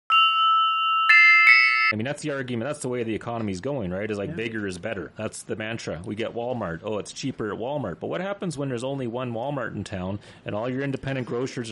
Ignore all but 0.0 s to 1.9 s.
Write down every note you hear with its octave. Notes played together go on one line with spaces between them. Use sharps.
E6 F7
A6 C7 E7
B6 C#7